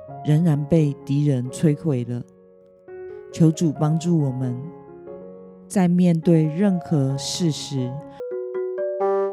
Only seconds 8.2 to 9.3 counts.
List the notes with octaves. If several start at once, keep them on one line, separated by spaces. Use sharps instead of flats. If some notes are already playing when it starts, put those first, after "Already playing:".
Already playing: B4
F#4
F#4
D5
G3 G5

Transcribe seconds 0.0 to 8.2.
仍然被敌人摧毁了。求主帮助我们。在面对任何事时，